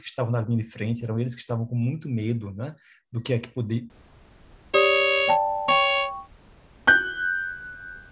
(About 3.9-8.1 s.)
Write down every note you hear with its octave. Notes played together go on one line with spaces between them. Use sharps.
G4 C#5 D5 D#6
D5 G5 A5
C#5 G5 C#6
F#6 G6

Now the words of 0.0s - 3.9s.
que estavam na linha de frente, eram eles que estavam com muito medo né? do que, é que poder,